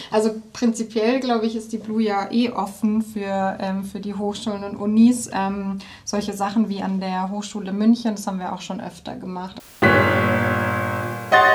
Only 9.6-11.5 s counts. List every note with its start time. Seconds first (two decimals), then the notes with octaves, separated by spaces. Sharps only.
9.82 G1 A#2 C#5 F#6 B6
11.31 C#5 D#5 F#5 C6 A6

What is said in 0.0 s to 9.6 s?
Also prinzipiell, glaube ich, ist die Blue ja eh offen für, ähm, für die Hochschulen und Unis. Ähm, solche Sachen wie an der Hochschule München, das haben wir auch schon öfter gemacht.